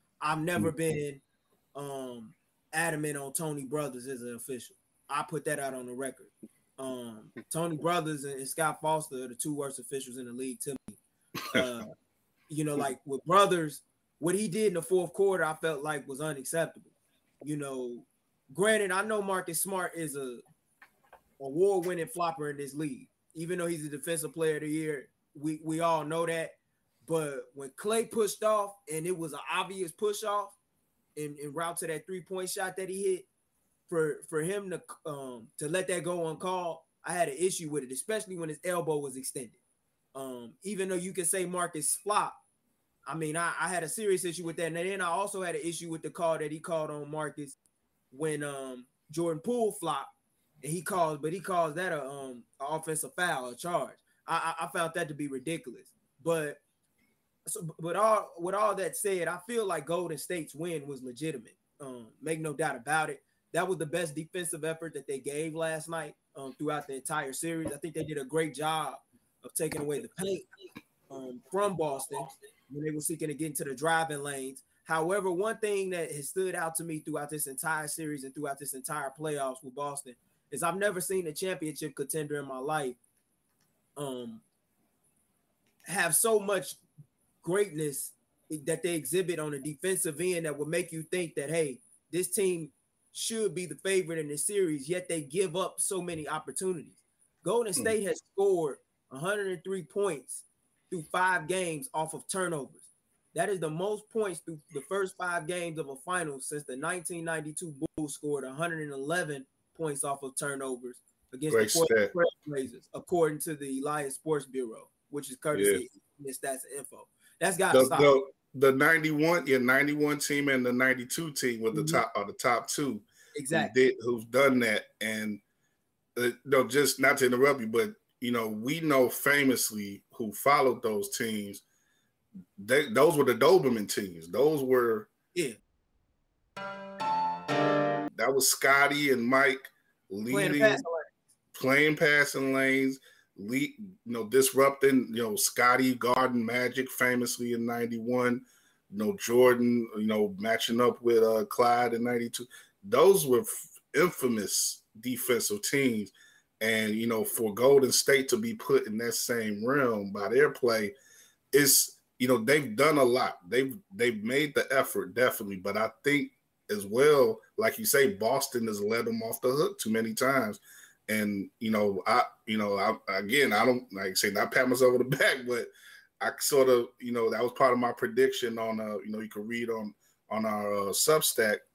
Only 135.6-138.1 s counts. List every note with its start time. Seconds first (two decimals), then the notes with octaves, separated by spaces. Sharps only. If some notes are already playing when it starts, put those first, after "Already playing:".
136.57 G3
137.00 F2 A5
137.48 D3 G3 G#3 A#3 D4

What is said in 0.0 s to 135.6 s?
I've never mm-hmm. been um, adamant on Tony Brothers as an official. I put that out on the record. Um, Tony Brothers and, Scott Foster are the two worst officials in the league to me. Uh, you know, like with Brothers, what he did in the fourth quarter, I felt like was unacceptable. You know, granted, I know Marcus Smart is a award-winning flopper in this league. Even though he's a defensive player of the year, we we all know that. But when Klay pushed off and it was an obvious push off in, in route to that three-point shot that he hit, for for him to um to let that go uncalled, I had an issue with it, especially when his elbow was extended. Um, even though you can say Marcus flop, I mean, I, I had a serious issue with that. And then I also had an issue with the call that he called on Marcus when um Jordan Poole flopped, and he called, but he calls that a um offensive foul, a charge. I, I, I found that to be ridiculous. But so, but all with all that said, I feel like Golden State's win was legitimate. Um, make no doubt about it that was the best defensive effort that they gave last night um, throughout the entire series. I think they did a great job of taking away the paint um, from Boston when they were seeking to get into the driving lanes. However, one thing that has stood out to me throughout this entire series and throughout this entire playoffs with Boston is I've never seen a championship contender in my life um, have so much greatness that they exhibit on the defensive end that would make you think that hey, this team should be the favorite in the series, yet they give up so many opportunities. Golden hmm. State has scored 103 points through five games off of turnovers. That is the most points through the first five games of a final since the 1992 Bulls scored 111 points off of turnovers against Great the Portland Blazers, according to the Elias Sports Bureau, which is courtesy yeah. Stats Info. That's got to stop. The, the 91, yeah, 91 team and the 92 team with the mm-hmm. top are the top two. Exactly. Who did, who've done that. And uh, no, just not to interrupt you, but you know, we know famously who followed those teams. They, those were the Doberman teams. Those were yeah.